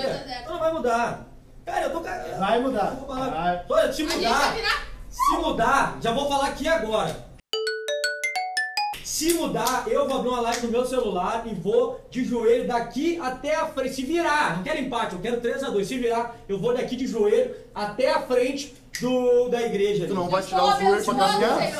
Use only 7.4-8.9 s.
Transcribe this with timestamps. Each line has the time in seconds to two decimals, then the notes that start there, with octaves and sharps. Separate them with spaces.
7.53 A4
7.67 F#6
7.88 D5
8.04 F#6
8.24 C7
8.36 F#5
8.57 A6
8.77 G#5